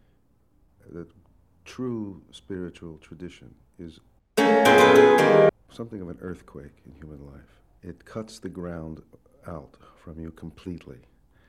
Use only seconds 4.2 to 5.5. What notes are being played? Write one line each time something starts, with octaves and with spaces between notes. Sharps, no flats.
A3 A#3 C#4
F#2 A#2 B3 G#4 G5 C6
B3 F4 G#4 A4 B4
G#4
D#3 G3 A#3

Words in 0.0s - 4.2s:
the true spiritual tradition is